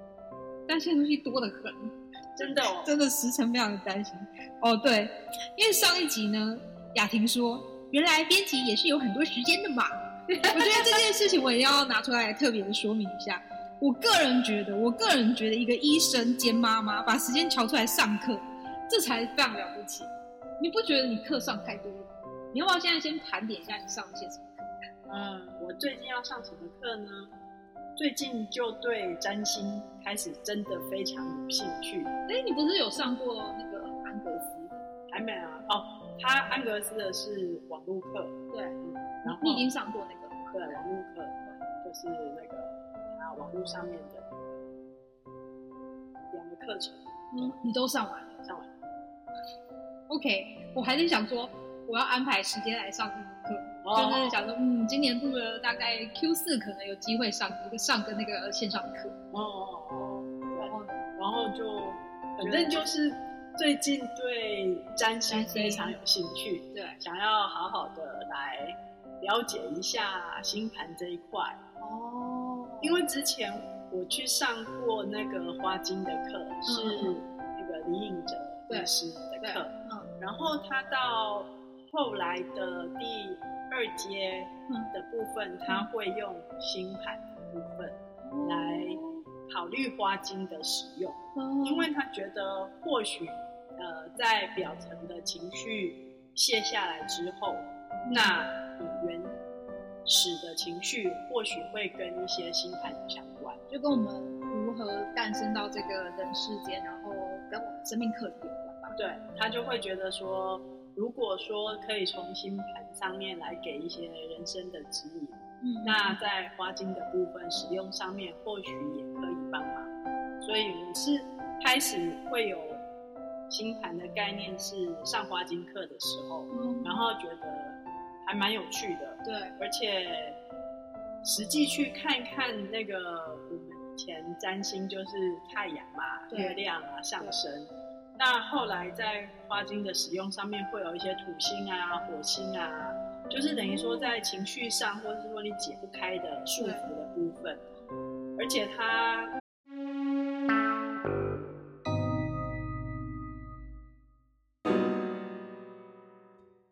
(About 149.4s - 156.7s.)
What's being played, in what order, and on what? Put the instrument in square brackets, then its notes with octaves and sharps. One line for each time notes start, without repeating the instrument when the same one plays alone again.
[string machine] C#4
[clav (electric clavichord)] A3
G1
[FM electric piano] G#1 B2 C4 D#4 D#6 B6
[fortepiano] A#2 F#3 G3 B3 D#4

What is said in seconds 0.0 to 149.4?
担心的东西多得很，真的哦，真的时辰非常的担心。哦，对，因为上一集呢，雅婷说，原来编辑也是有很多时间的嘛。我觉得这件事情我也要拿出来特别的说明一下。我个人觉得，我个人觉得一个医生兼妈妈把时间调出来上课，这才非常了不起。你不觉得你课上太多了？你要不要现在先盘点一下你上了些什么课？嗯，我最近要上什么课呢？最近就对占星开始真的非常有兴趣。哎，你不是有上过那个安格斯？还没啊？哦，他安格斯的是网络课，对，然后你已经上过那个了吗？对网络课，就是那个他网络上面的两个课程嗯，你都上完了。上完了。OK，我还是想说，我要安排时间来上这门课，哦就是想说，嗯，今年度的大概 Q 四可能有机会上一个上个那个线上课，哦哦哦，然后然后就反正就是最近对占星非常有兴趣，对，想要好好的来了解一下星盘这一块。哦，因为之前我去上过那个花精的课，是那个李颖哲律师的，课，嗯。然后他到后来的第二阶的部分，他会用星盘的部分来考虑花精的使用，哦因为他觉得或许呃在表层的情绪卸下来之后，那你原始的情绪或许会跟一些星盘有相关。就跟我们如何诞生到这个人世间，然后跟我们生命课题有关吧。对他就会觉得说，如果说可以从星盘上面来给一些人生的指引，嗯。那在花精的部分使用上面或许也可以帮忙。所以我是开始会有星盘的概念是上花精课的时候，嗯。然后觉得还蛮有趣的，对，而且实际去看一看那个我们以前占星就是太阳嘛、月亮啊上升，那后来在花精的使用上面会有一些土星啊、火星啊，就是等于说在情绪上或者是说你解不开的束缚的部分，而且它